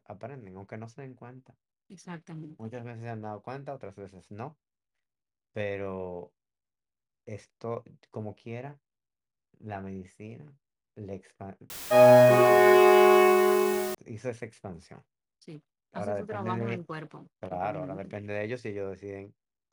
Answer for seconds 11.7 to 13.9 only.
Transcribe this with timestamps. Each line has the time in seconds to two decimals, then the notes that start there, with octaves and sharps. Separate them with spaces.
11.90 B2 D#5 G#5
12.29 G#3 F#4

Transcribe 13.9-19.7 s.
hizo esa expansión. Sí. Ahora su depende en el de, cuerpo. claro, ahora Totalmente. depende de ellos si ellos deciden